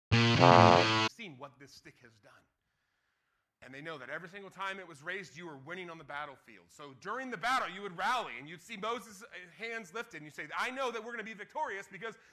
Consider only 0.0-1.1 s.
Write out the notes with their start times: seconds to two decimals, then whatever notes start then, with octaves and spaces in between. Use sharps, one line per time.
0.12 A#2
0.36 C#3
0.39 F2 C3
0.51 A#2
0.58 A2
0.71 A#2
0.76 A2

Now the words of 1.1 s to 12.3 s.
seen what this stick has done. And they know that every single time it was raised, you were winning on the battlefield. So during the battle, you would rally and you'd see Moses' hands lifted, and you say, I know that we're going to be victorious because